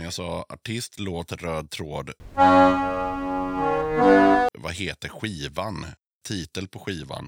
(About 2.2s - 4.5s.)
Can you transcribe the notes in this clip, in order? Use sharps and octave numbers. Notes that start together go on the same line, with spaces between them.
F#2 C#4
F#2
F#2
D#3
G2 B3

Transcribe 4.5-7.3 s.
vad heter skivan, titel på skivan